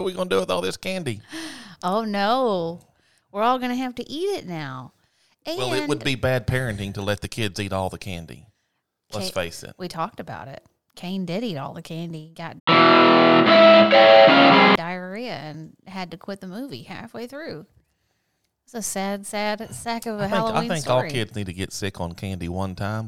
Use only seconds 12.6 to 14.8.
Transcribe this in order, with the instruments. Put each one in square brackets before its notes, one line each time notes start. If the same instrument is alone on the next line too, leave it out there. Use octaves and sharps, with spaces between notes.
[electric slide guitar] B2 E3
G#2 E4 E5
C#5 E5 G5
D#3 C#4 D4 F4
G3 C4 G#4